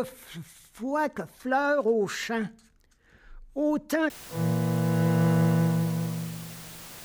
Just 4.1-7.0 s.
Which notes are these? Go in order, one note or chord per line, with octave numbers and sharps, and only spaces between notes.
A#2 E3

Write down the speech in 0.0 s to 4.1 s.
fois que fleurs au champ, autant